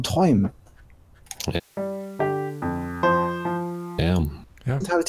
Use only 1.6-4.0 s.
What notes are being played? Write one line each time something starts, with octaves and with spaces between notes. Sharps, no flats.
G3
D3 G4
F2
F3 C5
F3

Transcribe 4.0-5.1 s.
ja. Das sind halt